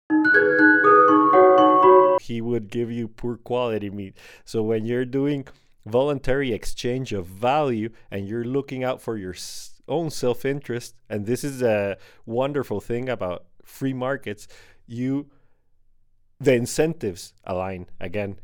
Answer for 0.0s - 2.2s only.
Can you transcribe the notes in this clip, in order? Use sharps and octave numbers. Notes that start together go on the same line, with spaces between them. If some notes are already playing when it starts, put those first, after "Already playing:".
D#4
F#6
G#4 B4 G#6
D#4 F#6
G#4 B4 D#6
D#4 C#6
F#4 C#5 F#5
D#4 C#6
F#4 C#5 B5